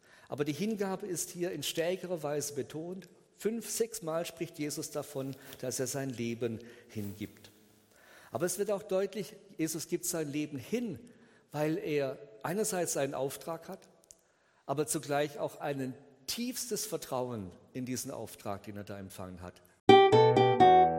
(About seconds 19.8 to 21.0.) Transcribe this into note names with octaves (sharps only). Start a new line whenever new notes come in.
G4
B2 A4
G4
E2 F#4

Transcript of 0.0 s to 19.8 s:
Aber die Hingabe ist hier in stärkerer Weise betont. Fünf, sechs Mal spricht Jesus davon, dass er sein Leben hingibt. Aber es wird auch deutlich, Jesus gibt sein Leben hin, weil er einerseits seinen Auftrag hat, aber zugleich auch ein tiefstes Vertrauen in diesen Auftrag, den er da empfangen hat,